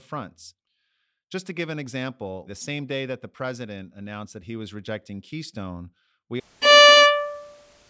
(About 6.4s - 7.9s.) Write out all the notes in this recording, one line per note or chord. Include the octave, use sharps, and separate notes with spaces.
D5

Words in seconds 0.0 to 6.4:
fronts. Just to give an example, the same day that the president announced that he was rejecting Keystone, we